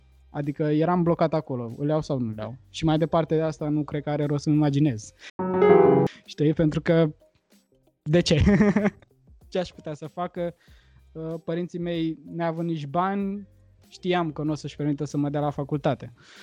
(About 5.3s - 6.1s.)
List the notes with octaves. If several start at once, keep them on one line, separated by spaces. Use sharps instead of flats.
F#3
F#3
G#4
E3 F4 G4
C#3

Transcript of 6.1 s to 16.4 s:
Știi? Pentru că, de ce? ce aș putea să facă? Uh, părinții mei, neavând nici bani, știam că nu o să-și permită să mă dea la facultate.